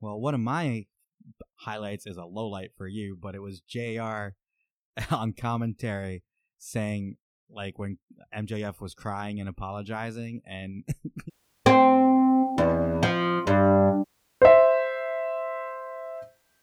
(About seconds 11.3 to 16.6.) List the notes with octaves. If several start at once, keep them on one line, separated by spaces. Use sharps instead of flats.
C4
E2
F3
G2
C5 E5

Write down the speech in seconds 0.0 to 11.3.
Well, one of my highlights is a low light for you, but it was JR on commentary saying like when MJF was crying and apologizing and